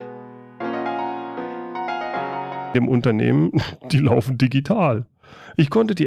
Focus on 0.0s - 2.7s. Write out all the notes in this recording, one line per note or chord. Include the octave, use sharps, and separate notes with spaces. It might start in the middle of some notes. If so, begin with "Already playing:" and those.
Already playing: B2 G#3 B3
A#2 F3 A#3 C#4 C#5 F5
D#5 F#5
F5 G#5
F#5 A#5
F3 B3
F#5 A#5
F5 G#5
D#5 F#5
C#3 F#3 C#4 F5 G#5
F#5 A#5
F#5 A#5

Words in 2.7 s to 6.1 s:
dem Unternehmen, die laufen digital. Ich konnte die